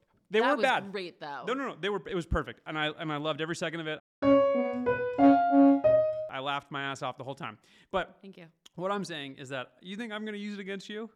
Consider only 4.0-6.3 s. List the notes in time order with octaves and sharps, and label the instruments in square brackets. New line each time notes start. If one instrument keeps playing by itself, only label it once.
[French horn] C#4 [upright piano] C#5
[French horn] B3
[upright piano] B4
[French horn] C#4 [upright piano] F5
[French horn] C#4
[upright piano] D#5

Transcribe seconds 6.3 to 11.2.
I laughed my ass off the whole time. But Thank you. What I'm saying is that you think I'm going to use it against you?